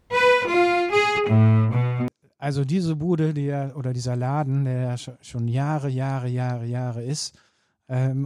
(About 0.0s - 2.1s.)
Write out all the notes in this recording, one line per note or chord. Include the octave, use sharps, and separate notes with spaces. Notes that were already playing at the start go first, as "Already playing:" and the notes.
B4
F4
G#4
A2
B2